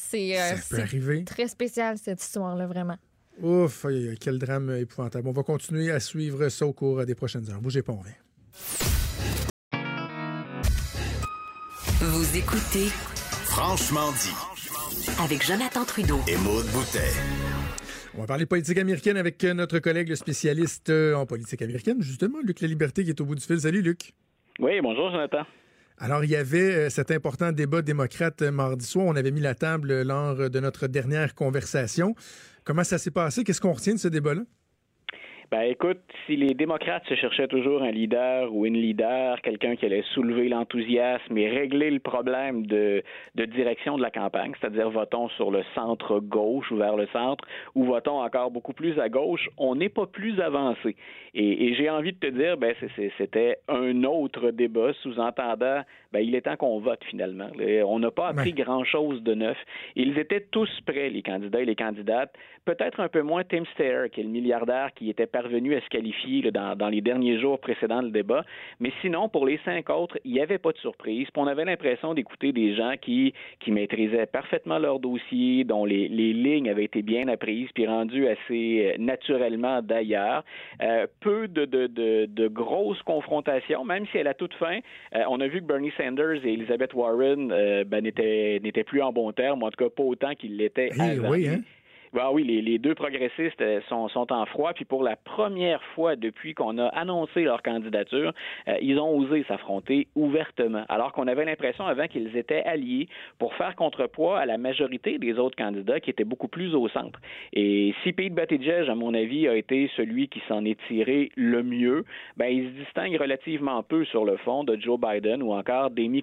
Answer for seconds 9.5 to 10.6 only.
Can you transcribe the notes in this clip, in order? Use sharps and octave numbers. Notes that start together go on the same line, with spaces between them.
C#3 E3 A#3 C#4 A#4
A#4
E4
D#3 A#3 D#4
C#3 F#3 B3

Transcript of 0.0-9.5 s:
C'est euh, Ça peut c'est arriver. très spécial, cette histoire-là, vraiment. Ouf, quel drame épouvantable. On va continuer à suivre ça au cours des prochaines heures. Bougez pas, on revient.